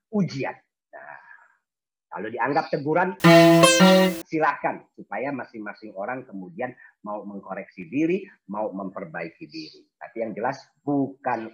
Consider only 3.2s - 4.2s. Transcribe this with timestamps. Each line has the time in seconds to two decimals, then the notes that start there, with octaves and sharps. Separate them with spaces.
3.24 E3
3.63 C5
3.80 F#3